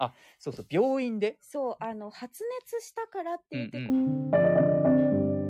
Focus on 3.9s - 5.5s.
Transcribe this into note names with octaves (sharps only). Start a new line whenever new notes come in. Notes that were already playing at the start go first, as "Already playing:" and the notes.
Already playing: C4
D3
F3 D5
D#5
D3 D5
C4 D5
G2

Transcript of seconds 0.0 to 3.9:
あそうそう。病院で、そう、あの、発熱したからって言って、うんうん。